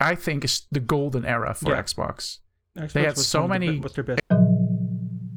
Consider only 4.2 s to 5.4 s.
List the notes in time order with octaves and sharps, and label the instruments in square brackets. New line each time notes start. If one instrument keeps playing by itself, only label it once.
[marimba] A#2 C#3 F3 F#3